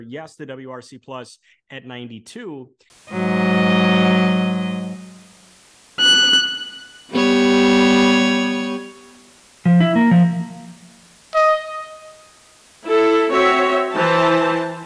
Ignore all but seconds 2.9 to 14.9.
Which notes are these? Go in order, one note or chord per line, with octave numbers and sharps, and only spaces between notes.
G#2 F#3 D#5
F#6
G3 B3 C#5
F3
E4
A#3
F3
D#5
E4 A4
C4 F#4 C#5 E5
E3 C5 A5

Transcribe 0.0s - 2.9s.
Yes, the WRC plus at 92,